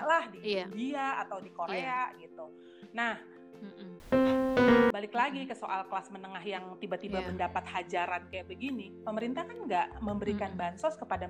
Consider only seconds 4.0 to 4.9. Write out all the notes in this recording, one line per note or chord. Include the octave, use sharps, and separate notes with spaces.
C4
B3
A#3